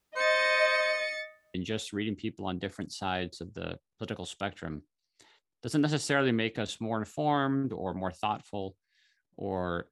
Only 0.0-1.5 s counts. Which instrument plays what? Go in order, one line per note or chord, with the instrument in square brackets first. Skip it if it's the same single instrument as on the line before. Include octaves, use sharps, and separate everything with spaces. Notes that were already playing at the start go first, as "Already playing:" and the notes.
[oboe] C5 [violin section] D#5 [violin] A6 C#7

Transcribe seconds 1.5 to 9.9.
and just reading people on different sides of the political spectrum doesn't necessarily make us more informed or more thoughtful or